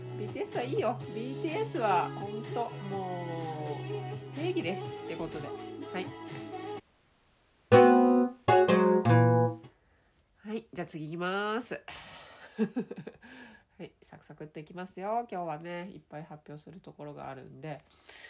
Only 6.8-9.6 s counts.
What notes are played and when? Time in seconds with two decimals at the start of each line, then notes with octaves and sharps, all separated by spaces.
7.72 B3 C4 F#4
8.48 F#4 G#4 C#5
8.68 F#3 G#3 C5
9.05 A#2 E3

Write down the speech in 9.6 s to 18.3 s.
はい、じゃあ次行きます。はい、サクサクっといきますよ。今日はね、いっぱい発表するところがあるんで。